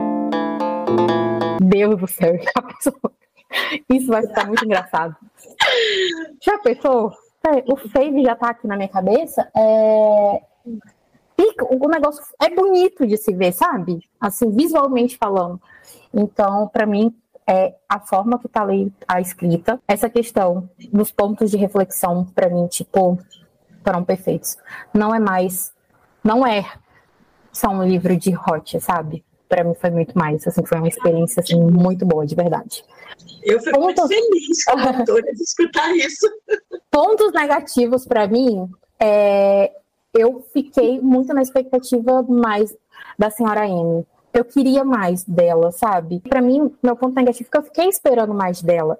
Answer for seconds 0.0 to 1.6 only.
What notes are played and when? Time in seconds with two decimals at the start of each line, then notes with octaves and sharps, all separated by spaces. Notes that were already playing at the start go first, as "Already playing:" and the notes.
Already playing: F3 A3 D4 A4 E5
0.32 E3
0.60 F3
0.87 A#2 E3 A3 C4 F4 A4
0.98 F3
1.08 E3
1.41 E3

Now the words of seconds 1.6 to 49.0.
Deus do céu, já pessoa isso vai ficar muito engraçado. Já pensou? O Fave já tá aqui na minha cabeça. É... O negócio é bonito de se ver, sabe? Assim, visualmente falando. Então, para mim, é a forma que tá ali a escrita, essa questão dos pontos de reflexão, para mim, tipo, foram perfeitos. Não é mais, não é só um livro de hot, sabe? Para mim foi muito mais, assim, foi uma experiência assim, muito boa, de verdade. Eu fico Pontos... muito feliz como autora de escutar isso. Pontos negativos para mim, é... eu fiquei muito na expectativa mais da senhora Amy. Eu queria mais dela, sabe? Para mim, meu ponto negativo é que eu fiquei esperando mais dela.